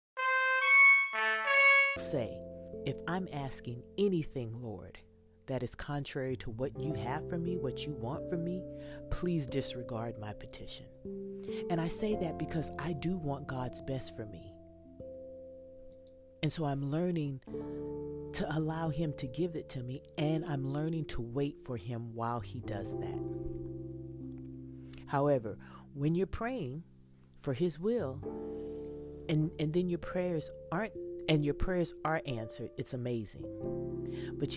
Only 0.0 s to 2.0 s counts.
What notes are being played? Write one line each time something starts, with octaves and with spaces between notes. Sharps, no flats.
C5
C#6
A3
C#5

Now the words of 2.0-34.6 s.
say, if I'm asking anything, Lord, that is contrary to what you have for me, what you want from me, please disregard my petition. And I say that because I do want God's best for me. And so I'm learning to allow Him to give it to me, and I'm learning to wait for Him while He does that. However, when you're praying for His will, and, and then your prayers aren't and your prayers are answered, it's amazing. But